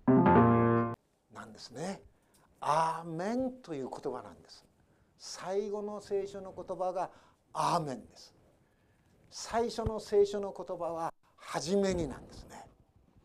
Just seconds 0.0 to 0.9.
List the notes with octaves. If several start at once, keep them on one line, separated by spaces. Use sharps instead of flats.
C3
F3
F2
A#2